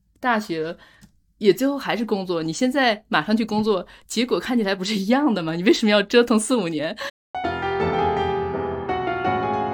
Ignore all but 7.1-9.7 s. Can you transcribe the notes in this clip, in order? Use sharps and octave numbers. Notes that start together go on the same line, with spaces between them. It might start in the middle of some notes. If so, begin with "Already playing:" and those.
F#5
F1 F4 F5
G4 G5
E2 C3 E3 G#3 A4 A5
G5
G#4 G#5
F1 G4 G5
E2 C3 E3 G#3
B1 F#4 F#5
F4 F5
A2 E3 G#3 C#4 F#4 F#5
G#4 G#5
G#5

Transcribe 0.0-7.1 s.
大学，也最后还是工作。你现在马上去工作，结果看起来不是一样的吗？你为什么要折腾四五年？